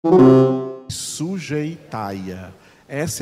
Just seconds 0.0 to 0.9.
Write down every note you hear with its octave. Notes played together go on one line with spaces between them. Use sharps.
E3
F#3
C3